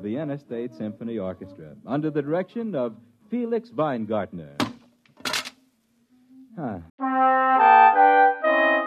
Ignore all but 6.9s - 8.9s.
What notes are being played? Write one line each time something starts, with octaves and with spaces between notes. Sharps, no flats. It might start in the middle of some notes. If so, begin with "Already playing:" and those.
C4
A#3 G#4 G5 A5
D4 B4 G5
C4 C#4 E4 D#5